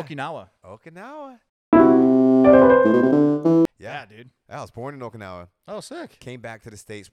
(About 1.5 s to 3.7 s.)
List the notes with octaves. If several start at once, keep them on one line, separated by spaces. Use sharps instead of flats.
E4
C3 F#4
D5
C5
B4
C5
A2
B2
C3
D3
E3